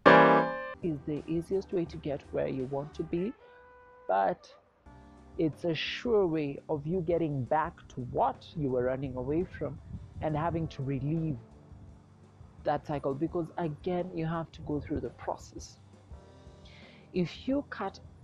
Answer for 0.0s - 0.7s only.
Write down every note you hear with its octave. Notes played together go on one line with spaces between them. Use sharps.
E3 G3 A#3 C#4 C5 D5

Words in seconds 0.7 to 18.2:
is the easiest way to get where you want to be, but it's a sure way of you getting back to what you were running away from and having to relieve that cycle because, again, you have to go through the process. If you cut